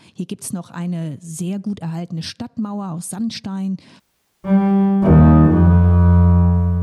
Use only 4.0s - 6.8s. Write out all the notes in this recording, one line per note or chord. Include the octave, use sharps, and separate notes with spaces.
G3
D#2
F2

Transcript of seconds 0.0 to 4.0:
Hier gibt's noch eine sehr gut erhaltene Stadtmauer aus Sandstein,